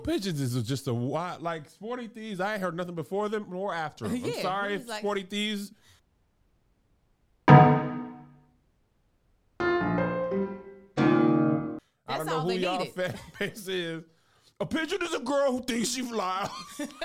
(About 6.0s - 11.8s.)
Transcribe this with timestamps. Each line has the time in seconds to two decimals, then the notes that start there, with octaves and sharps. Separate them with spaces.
7.48 D3 B3 D#4
9.60 F4
9.81 A#1
9.98 C5
10.31 G3
10.97 C#2 A#2 D#3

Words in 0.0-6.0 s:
Pigeons is just a wild like Sporty Thievz. I ain't heard nothing before them nor after. them. I'm sorry he's if like- Sporty Thievz.